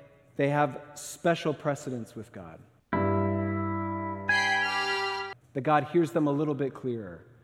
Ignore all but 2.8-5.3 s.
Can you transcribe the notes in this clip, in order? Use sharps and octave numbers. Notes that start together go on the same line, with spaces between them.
G2 E4
G5 G#5 B5 C7
G4 B5 F6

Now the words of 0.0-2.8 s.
they have special precedence with God,